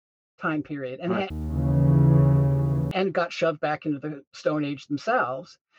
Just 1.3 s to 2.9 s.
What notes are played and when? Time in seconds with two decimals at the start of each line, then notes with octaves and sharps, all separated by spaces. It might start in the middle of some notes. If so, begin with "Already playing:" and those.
Already playing: D#2
1.50 C#3 E3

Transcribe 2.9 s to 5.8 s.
and got shoved back into the Stone Age themselves